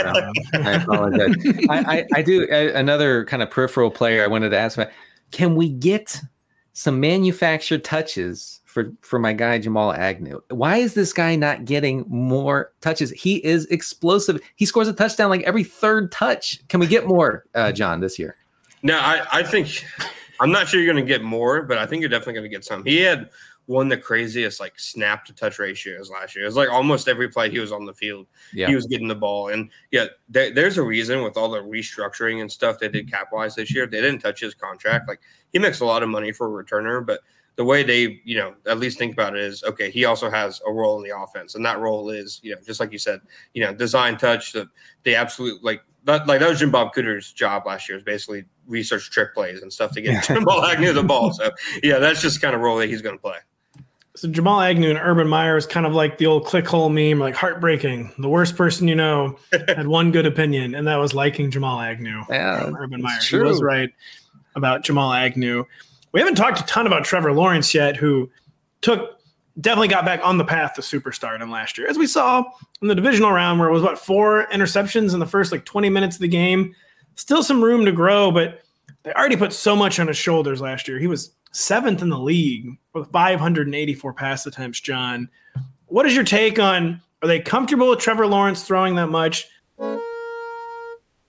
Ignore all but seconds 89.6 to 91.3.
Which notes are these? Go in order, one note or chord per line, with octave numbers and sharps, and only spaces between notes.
A3 C#4 B4 C#5
A#4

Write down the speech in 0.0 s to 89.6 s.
I apologize. I, I, I do uh, another kind of peripheral player. I wanted to ask about: Can we get some manufactured touches for for my guy Jamal Agnew? Why is this guy not getting more touches? He is explosive. He scores a touchdown like every third touch. Can we get more, uh, John, this year? No, I, I think I'm not sure you're going to get more, but I think you're definitely going to get some. He had of the craziest like snap to touch ratios last year. It was like almost every play he was on the field, Yeah, he was getting the ball. And yeah, there, there's a reason with all the restructuring and stuff they did cap wise this year. They didn't touch his contract. Like he makes a lot of money for a returner, but the way they, you know, at least think about it is okay, he also has a role in the offense. And that role is, you know, just like you said, you know, design touch, the the absolute like that like that was Jim Bob Cooter's job last year is basically research trick plays and stuff to get Jim Bob Agnew the ball. So yeah, that's just kind of role that he's gonna play. So Jamal Agnew and Urban Meyer is kind of like the old ClickHole meme, like heartbreaking. The worst person you know had one good opinion, and that was liking Jamal Agnew. Yeah, Urban Meyer. it's He was right about Jamal Agnew. We haven't talked a ton about Trevor Lawrence yet, who took definitely got back on the path to superstardom last year, as we saw in the divisional round, where it was what four interceptions in the first like 20 minutes of the game. Still some room to grow, but they already put so much on his shoulders last year. He was seventh in the league with 584 pass attempts. John, what is your take on? Are they comfortable with Trevor Lawrence throwing that much?